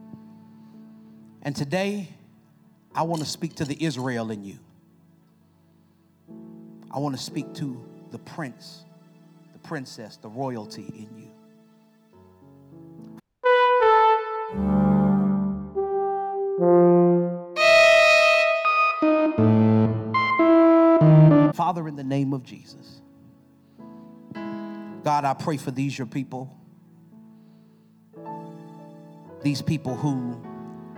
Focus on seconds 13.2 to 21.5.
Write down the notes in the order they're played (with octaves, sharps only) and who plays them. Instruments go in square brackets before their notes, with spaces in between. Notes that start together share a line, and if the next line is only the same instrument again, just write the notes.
[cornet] B4
A4
[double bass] D2 G3
[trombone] G4
F3
[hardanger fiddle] D#5 E5
[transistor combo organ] D#6
D#4
A2
C6
E4
D#3
D4